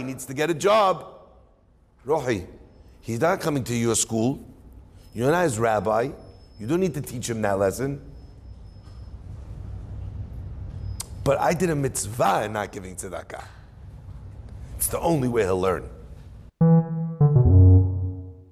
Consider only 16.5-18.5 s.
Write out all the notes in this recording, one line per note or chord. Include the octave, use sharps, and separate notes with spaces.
E3
D3
B2
E2
F#2